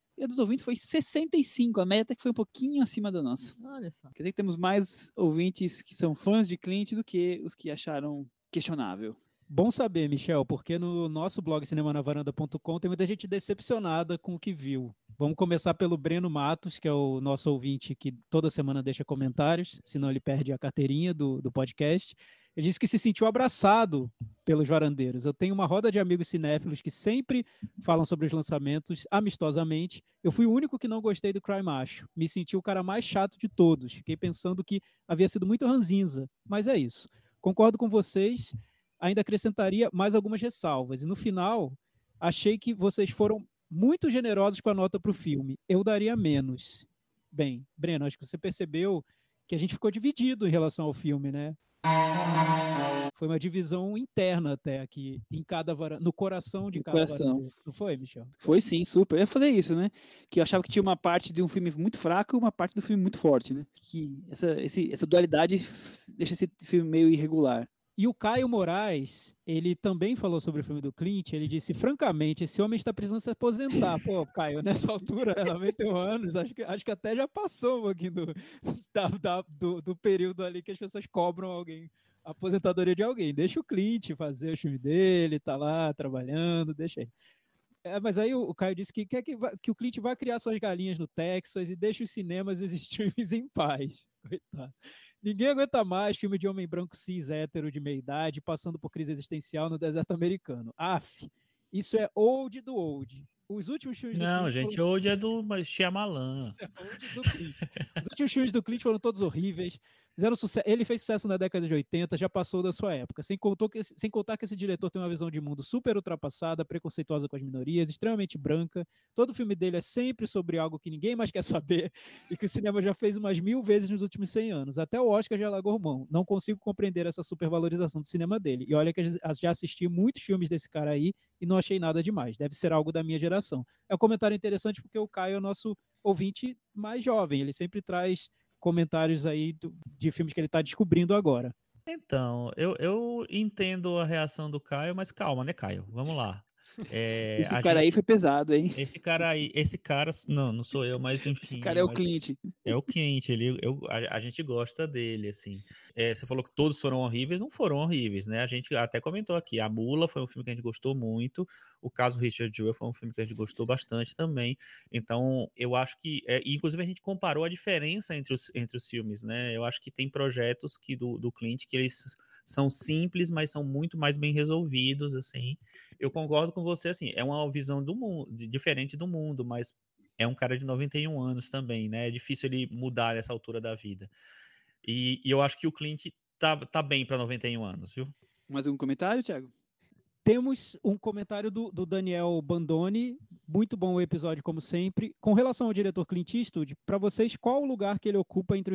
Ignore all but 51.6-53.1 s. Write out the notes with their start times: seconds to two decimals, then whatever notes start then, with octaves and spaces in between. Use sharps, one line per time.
51.84 D#3
52.14 F3
52.25 E3
52.34 D#3
52.45 D#3
52.75 C#3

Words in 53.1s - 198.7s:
Foi uma divisão interna até aqui, em cada varanda, no coração de no cada coração. varanda. Não foi, Michel? Foi sim, super. Eu falei isso, né? Que eu achava que tinha uma parte de um filme muito fraco e uma parte do filme muito forte, né? Que essa, esse, essa dualidade deixa esse filme meio irregular. E o Caio Moraes, ele também falou sobre o filme do Clint. Ele disse: francamente, esse homem está precisando se aposentar. Pô, Caio, nessa altura, 91 anos, acho que, acho que até já passou um pouquinho do, da, do, do período ali que as pessoas cobram alguém, aposentadoria de alguém. Deixa o Clint fazer o filme dele, tá lá trabalhando, deixa ele. É, mas aí o, Caio disse que quer que, que o Clint vai criar suas galinhas no Texas e deixa os cinemas e os streams em paz. Coitado. Ninguém aguenta mais filme de homem branco cis hétero de meia idade passando por crise existencial no deserto americano. Af, isso é old do old. Os últimos filmes do Não, Clint gente, foram- hoje é do Shyamalan. isso é old do. Os últimos filmes do Clint foram todos horríveis. Fizeram sucesso. Ele fez sucesso na década de 80, já passou da sua época. Sem, contou que sem contar que esse diretor tem uma visão de mundo super ultrapassada, preconceituosa com as minorias, extremamente branca. Todo filme dele é sempre sobre algo que ninguém mais quer saber e que o cinema já fez umas mil vezes nos últimos 100 anos. Até o Oscar já largou mão. Não consigo compreender essa supervalorização do cinema dele. E olha que já assisti muitos filmes desse cara aí e não achei nada demais. Deve ser algo da minha geração. É um comentário interessante porque o Caio é o nosso ouvinte mais jovem. Ele sempre traz comentários aí do- de filmes que ele está descobrindo agora. Então, eu, eu entendo a reação do Caio, mas calma, né, Caio? Vamos lá. É, Esse cara aí gente- foi pesado, hein? Esse cara aí, esse cara, não, não sou eu, mas enfim. Esse cara é o Clint. É o Clint, ele, eu, a, a gente gosta dele, assim. É, você falou que todos foram horríveis, não foram horríveis, né? A gente até comentou aqui, A Mula foi um filme que a gente gostou muito, o caso Richard Jewell foi um filme que a gente gostou bastante também. Então, eu acho que, é, inclusive a gente comparou a diferença entre os, entre os filmes, né? Eu acho que tem projetos que do, do Clint que eles são simples, mas são muito mais bem resolvidos, assim. Eu concordo com você, assim, é uma visão do mundo, diferente do mundo, mas é um cara de 91 anos também, né? É difícil ele mudar nessa altura da vida. E, e eu acho que o Clint tá, tá bem para 91 anos, viu? Mais um comentário, Thiago? Temos um comentário do, do Daniel Bandoni, muito bom o episódio, como sempre. Com relação ao diretor Clint Eastwood, para vocês, qual o lugar que ele ocupa entre